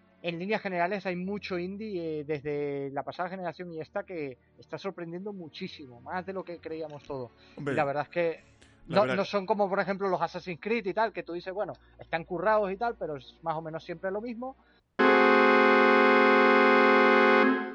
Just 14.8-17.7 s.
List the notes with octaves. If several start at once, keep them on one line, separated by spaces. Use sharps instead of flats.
A3 C4 F#4 G#4